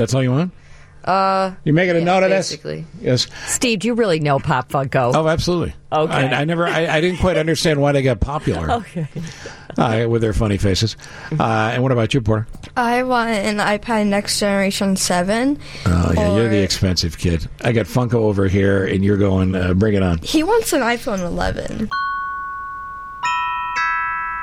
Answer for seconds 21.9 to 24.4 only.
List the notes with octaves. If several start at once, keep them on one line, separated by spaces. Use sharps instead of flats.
C#6 F#6
B5 E6 A#6 D#7 E7 G7
E6 G6 G#6 B6 C#7 E7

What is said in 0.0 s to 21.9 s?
That's all you want? Uh, You making a yeah, note of this? basically. Yes. Steve, do you really know Pop Funko? Oh, absolutely. Okay. I, I never. I, I didn't quite understand why they got popular Okay. uh, with their funny faces. Uh, and what about you, Porter? I want an iPad Next Generation 7. Oh yeah, you're the expensive kid. I got Funko over here, and you're going. Uh, bring it on. He wants an iPhone 11.